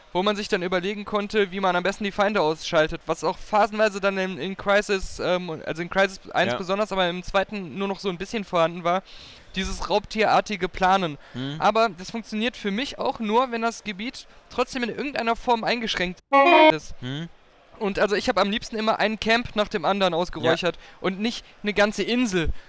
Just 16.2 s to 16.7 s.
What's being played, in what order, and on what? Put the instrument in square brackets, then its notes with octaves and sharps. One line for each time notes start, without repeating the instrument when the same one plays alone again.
[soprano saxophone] C#4
F4
D#4